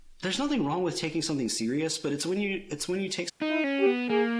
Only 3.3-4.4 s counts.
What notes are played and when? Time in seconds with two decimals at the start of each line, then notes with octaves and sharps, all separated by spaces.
3.42 D#4
3.49 E4
3.64 C#4
3.79 G4
3.86 B3
4.09 A#3 G#4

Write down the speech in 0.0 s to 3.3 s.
there's nothing wrong with taking something serious, but it's when you it's when you take